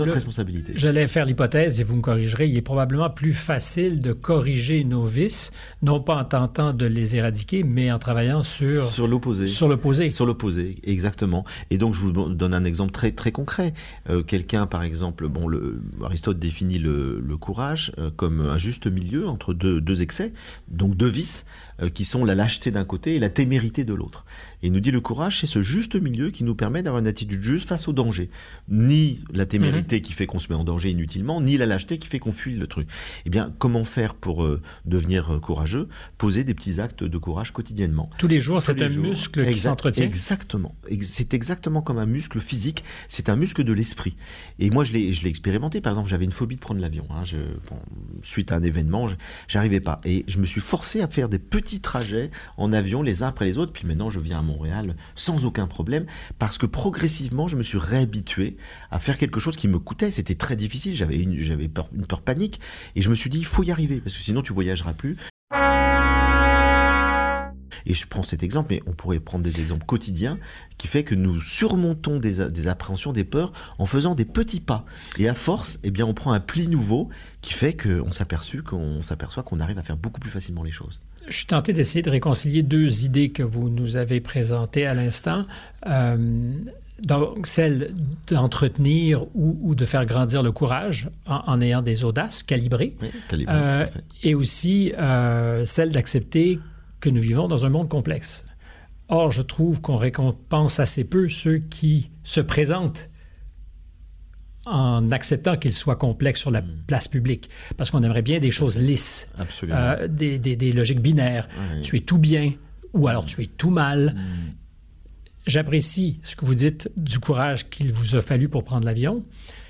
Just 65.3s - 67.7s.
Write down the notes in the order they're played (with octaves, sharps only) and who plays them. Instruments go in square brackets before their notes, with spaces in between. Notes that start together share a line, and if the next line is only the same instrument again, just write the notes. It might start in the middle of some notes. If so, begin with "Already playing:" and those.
[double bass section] C2 [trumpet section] B3 C#4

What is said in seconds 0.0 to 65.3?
C'est notre responsabilité. J'allais faire l'hypothèse, et vous me corrigerez, il est probablement plus facile de corriger nos vices, non pas en tentant de les éradiquer, mais en travaillant sur... Sur l'opposé. Sur l'opposé. Sur l'opposé, exactement. Et donc, je vous donne un exemple très, très concret. Euh, quelqu'un, par exemple, bon, le, Aristote définit le, courage euh, comme un juste milieu entre deux, deux excès, donc deux vices, qui sont la lâcheté d'un côté et la témérité de l'autre. Et il nous dit le courage, c'est ce juste milieu qui nous permet d'avoir une attitude juste face au danger. Ni la témérité mhm. qui fait qu'on se met en danger inutilement, ni la lâcheté qui fait qu'on fuit le truc. Eh bien, comment faire pour euh, devenir euh, courageux? Poser des petits actes de courage quotidiennement. Tous les jours, c'est un muscle qui s'entretient. Exactement. C'est exactement comme un muscle physique, c'est un muscle de l'esprit. Et moi, je l'ai expérimenté. Par exemple, j'avais une phobie de prendre l'avion. Hein. suite à un événement, j'arrivais pas. Et je me suis forcé à faire des petits trajets en avion les uns après les autres. Puis maintenant, je viens à Montréal sans aucun problème parce que progressivement, je me suis réhabitué à faire quelque chose qui me coûtait. C'était très difficile. J'avais une, j'avais peur, une peur panique et je me suis dit, il faut y arriver parce que sinon tu voyageras plus.